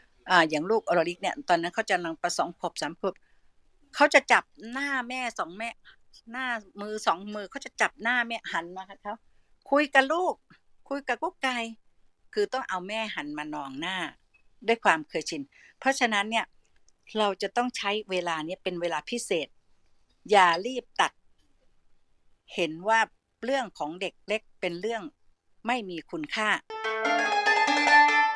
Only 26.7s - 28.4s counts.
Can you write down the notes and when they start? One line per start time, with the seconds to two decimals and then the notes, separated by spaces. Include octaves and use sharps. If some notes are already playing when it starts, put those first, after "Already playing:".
Already playing: A4
26.84 A3
27.05 D4 F5
27.19 G#5
27.26 G#4
27.32 G#5
27.46 G#4 A5
27.56 A5
27.67 D4 G#5
27.77 A5
27.87 D4 A5
28.08 A4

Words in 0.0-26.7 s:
อ่าอย่างลูกอรลิกเนี่ยตอนนั้นเขาจะกำลังประสองขบสามขบเขาจะจับหน้าแม่สองแม่หน้ามือสองมือเขาจะจับหน้าแม่หันมาค่ะเขาคุยกับลูกคุยกับกุ๊กไก่คือต้องเอาแม่หันมานองหน้าด้วยความเคยชินเพราะฉะนั้นเนี่ยเราจะต้องใช้เวลาเนี้ยเป็นเวลาพิเศษอย่ารีบตัดเห็นว่าเรื่องของเด็กเล็กเป็นเรื่องไม่มีคุณค่า